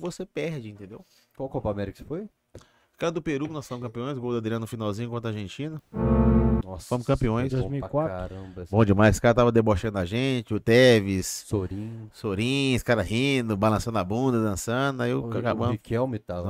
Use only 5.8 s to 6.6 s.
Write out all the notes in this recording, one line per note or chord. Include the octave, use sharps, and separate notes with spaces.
C2 A#2 F3 A3